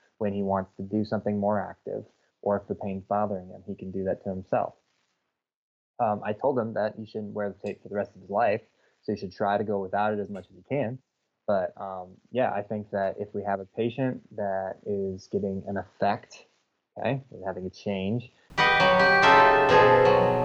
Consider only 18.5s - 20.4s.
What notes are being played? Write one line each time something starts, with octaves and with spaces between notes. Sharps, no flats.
G4 B4 D#5 F#5
F#3
G4
C#3 D#4 F4 A4 E5
B2 F3 G#4 A4
F#3